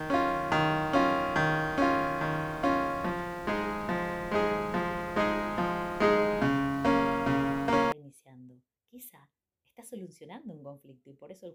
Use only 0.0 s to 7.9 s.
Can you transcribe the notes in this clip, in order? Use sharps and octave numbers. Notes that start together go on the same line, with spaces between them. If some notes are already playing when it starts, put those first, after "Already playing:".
Already playing: D#3
C#4 F4
D#3
C#4 F4
D#3
C#4 F4
D#3
C#4 F4
F3
G#3 D#4 G#4
F3
G#3 D#4 G#4
F3
G#3 D#4 G#4
F3
G#3 D#4 G#4
C#3
A#3 C#4
C#3
A#3 C#4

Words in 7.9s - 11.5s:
iniciando. Quizá está solucionando un conflicto y por eso el